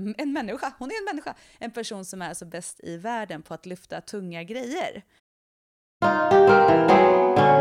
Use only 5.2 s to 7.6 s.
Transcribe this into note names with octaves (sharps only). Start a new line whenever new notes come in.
D#4 F4
G4
C4 A#4
E3
F#3 B3 C4 G#4
D3 C#4